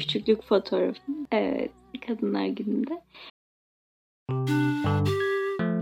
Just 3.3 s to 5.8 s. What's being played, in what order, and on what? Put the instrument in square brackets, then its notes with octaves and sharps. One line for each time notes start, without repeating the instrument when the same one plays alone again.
[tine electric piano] C3 G4
[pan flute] D4
[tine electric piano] G2 D3
[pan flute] G4
[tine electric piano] G#6
F3 A3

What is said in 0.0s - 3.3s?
küçüklük fotoğrafı. Evet. Kadınlar Günü'nde.